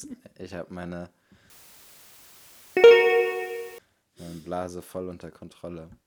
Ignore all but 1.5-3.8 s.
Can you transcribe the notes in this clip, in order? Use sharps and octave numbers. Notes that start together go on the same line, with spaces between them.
F#4
A#4
F#4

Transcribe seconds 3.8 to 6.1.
meine Blase voll unter Kontrolle.